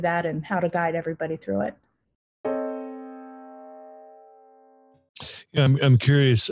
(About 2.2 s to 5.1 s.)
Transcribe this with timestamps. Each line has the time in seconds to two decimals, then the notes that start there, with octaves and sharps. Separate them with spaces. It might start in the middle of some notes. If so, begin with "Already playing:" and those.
2.45 C4 A4 C#5 D#5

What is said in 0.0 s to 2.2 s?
that and how to guide everybody through it.